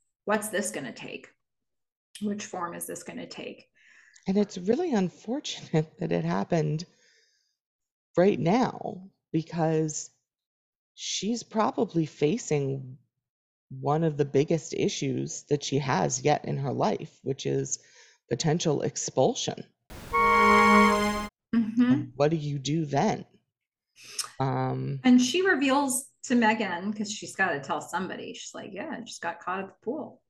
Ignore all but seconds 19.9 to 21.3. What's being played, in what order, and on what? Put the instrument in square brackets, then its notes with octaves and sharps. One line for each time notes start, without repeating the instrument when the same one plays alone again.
[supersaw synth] G#3 C6 [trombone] A#4 [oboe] C#6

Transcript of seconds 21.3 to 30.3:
Mm-hmm. What do you do then? Um, and she reveals to Meghan because she's got to tell somebody. She's like, "Yeah, I just got caught at the pool.